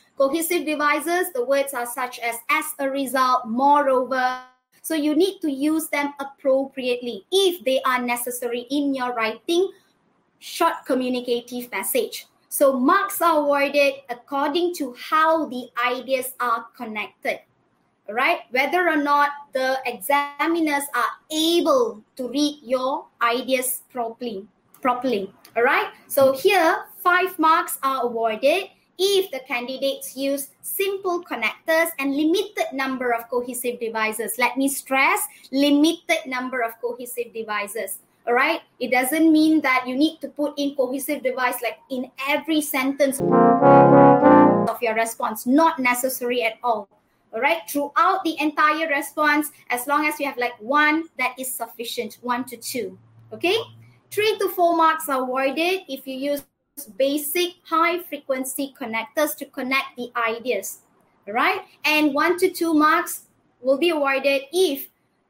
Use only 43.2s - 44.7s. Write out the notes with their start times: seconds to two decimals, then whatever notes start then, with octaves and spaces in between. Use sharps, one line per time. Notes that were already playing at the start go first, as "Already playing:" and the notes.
Already playing: D3 F3 G#3
43.30 A#3 C4
43.61 C#3 F3 G#3 B3 C#4
43.91 B3 C#4
44.21 A#2 F3 G#3 C4 D4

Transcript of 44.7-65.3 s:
of your response. Not necessary at all. All right. Throughout the entire response, as long as you have like one, that is sufficient. One to two. Okay. Three to four marks are awarded if you use basic high frequency connectors to connect the ideas right and one to two marks will be awarded if